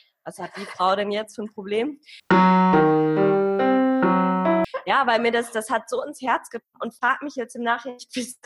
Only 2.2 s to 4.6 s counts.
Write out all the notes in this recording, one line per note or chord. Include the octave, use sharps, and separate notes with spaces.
F#3
D#3
G3
C4
F#3
E4